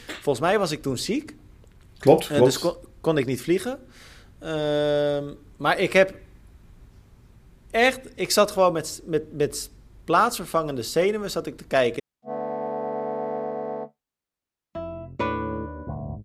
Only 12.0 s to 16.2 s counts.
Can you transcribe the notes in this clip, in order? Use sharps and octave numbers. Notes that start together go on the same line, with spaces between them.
D3 A3 B3
F1 E4
D#2 A2 D4 B4 C#5
D#1 G#1 D2